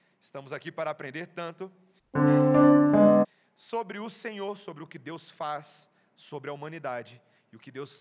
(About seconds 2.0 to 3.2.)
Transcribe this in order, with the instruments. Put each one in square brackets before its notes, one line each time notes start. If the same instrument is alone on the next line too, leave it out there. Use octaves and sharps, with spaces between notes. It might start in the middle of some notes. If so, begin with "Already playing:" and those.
[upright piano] D3 [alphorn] C4
[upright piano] D4
[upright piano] G#3 [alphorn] B3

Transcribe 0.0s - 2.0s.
estamos aqui para aprender tanto